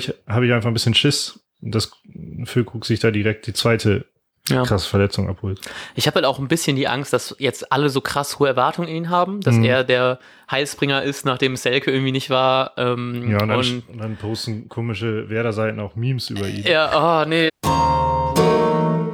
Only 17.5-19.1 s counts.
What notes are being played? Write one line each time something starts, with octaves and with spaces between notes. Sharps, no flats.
D#2 C#3 C5 A#5
E3 F#3 A3 A#3 D#4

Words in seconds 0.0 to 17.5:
ich, hab ich einfach ein bisschen Schiss, dass Füllkrug sich da direkt die zweite ja. krasse Verletzung abholt. Ich habe halt auch ein bisschen die Angst, dass jetzt alle so krass hohe Erwartungen in ihn haben, dass mhm. er der Heilsbringer ist, nachdem Selke irgendwie nicht war. Ähm, ja, und dann, und dann posten komische Werder-Seiten auch Memes über ihn. Ja, oh, nee,